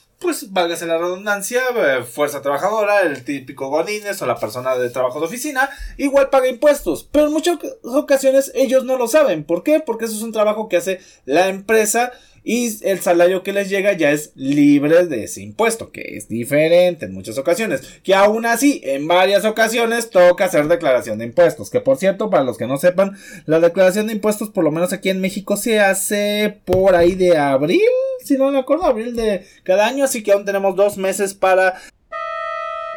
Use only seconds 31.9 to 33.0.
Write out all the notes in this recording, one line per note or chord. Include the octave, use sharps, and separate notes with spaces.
D#5 E5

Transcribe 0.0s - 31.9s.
pues válgase la redundancia, eh, fuerza trabajadora, el típico Godines o la persona de trabajo de oficina, igual paga impuestos, pero en muchas ocasiones ellos no lo saben. ¿Por qué? Porque eso es un trabajo que hace la empresa y el salario que les llega ya es libre de ese impuesto, que es diferente en muchas ocasiones, que aún así en varias ocasiones toca hacer declaración de impuestos, que por cierto, para los que no sepan, la declaración de impuestos por lo menos aquí en México se hace por ahí de abril, si no me acuerdo, abril de cada año, así que aún tenemos dos meses para